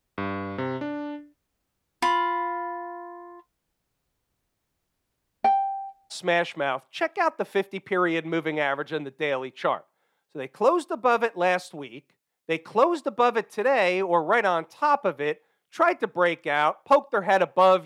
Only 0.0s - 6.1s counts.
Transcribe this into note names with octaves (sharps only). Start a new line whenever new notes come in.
G2
C3
D4
F4 B5
G5